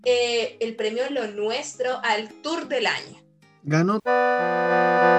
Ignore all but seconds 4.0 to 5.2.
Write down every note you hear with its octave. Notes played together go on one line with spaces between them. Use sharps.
B3 B4 D5
F3
B3
F3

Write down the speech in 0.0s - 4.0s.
eh, el premio Lo Nuestro al Tour del año. Ganó